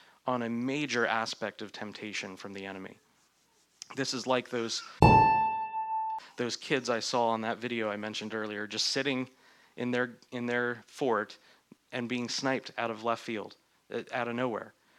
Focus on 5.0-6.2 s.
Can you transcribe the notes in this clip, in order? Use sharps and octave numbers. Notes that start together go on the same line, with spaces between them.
A5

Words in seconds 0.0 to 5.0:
on a major aspect of temptation from the enemy. This is like those,